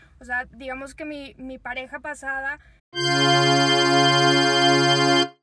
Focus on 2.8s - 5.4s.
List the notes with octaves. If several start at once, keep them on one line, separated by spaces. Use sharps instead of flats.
C#3 F4 C6 G6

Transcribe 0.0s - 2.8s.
O sea, digamos que mi, mi pareja pasada,